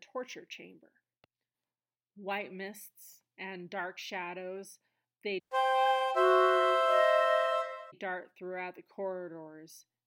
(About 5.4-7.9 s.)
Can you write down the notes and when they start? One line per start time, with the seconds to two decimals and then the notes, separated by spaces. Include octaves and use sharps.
5.53 C5 G5
6.16 F#4 C5 E5
6.88 D#5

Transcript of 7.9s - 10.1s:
dart throughout the corridors,